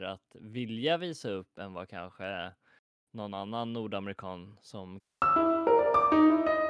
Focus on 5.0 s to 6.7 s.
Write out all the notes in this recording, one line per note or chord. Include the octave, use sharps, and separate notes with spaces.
E6
E4
A#4
D5
D6
D#4
E4
D#5